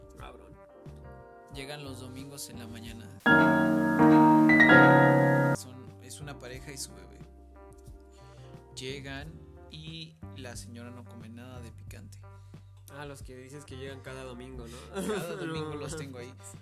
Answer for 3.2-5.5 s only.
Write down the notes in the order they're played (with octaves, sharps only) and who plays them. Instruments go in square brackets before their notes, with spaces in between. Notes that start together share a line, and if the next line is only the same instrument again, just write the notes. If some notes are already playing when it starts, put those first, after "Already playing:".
[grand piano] F#2 D#3 A#3 F6 G#6
D#3 A#3 D#4
B6
A#6
C#3 F3 B3 D#4 F6 G#6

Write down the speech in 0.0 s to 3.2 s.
Cabrón. Llegan los domingos en la mañana.